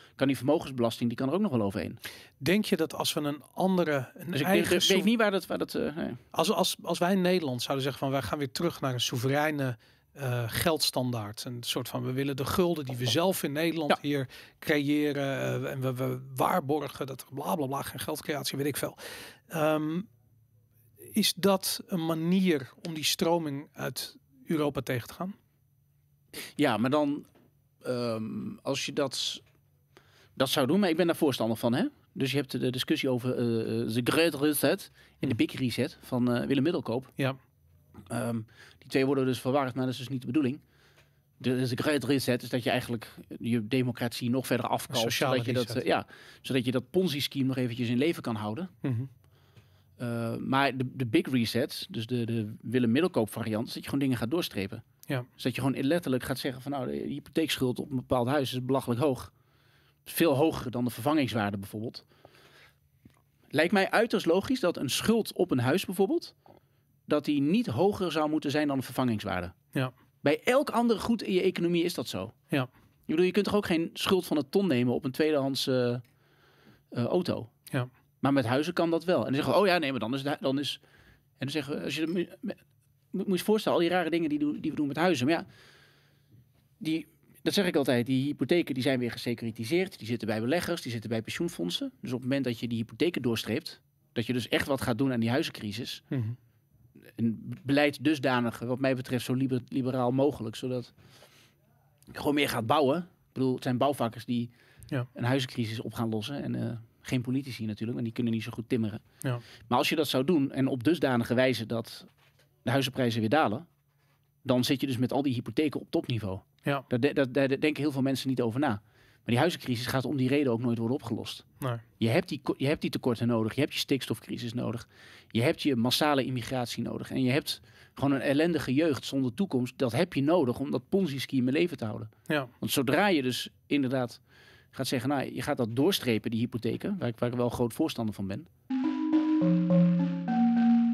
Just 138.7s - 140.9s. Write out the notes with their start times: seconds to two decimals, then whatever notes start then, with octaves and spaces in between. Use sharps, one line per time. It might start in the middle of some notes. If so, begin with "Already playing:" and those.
Already playing: C4
138.84 D#4
139.13 D#4
139.41 F3
139.70 F3
139.99 C#4
140.28 A#3
140.57 A#3